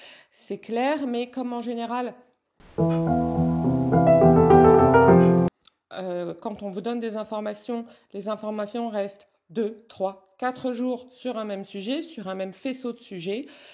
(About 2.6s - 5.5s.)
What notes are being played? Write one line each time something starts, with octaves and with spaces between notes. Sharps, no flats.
E3
E2 F5
E2
C3
E3 F5
E5
E2 G4
A4
E2 G4
A4
G4
C3 A4
A#4
F3 G4